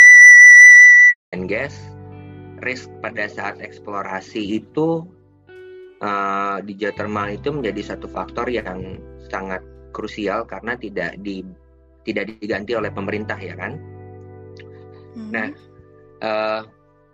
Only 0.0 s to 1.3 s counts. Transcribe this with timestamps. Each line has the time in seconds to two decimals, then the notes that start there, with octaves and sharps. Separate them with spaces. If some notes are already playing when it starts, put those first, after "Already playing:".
Already playing: B6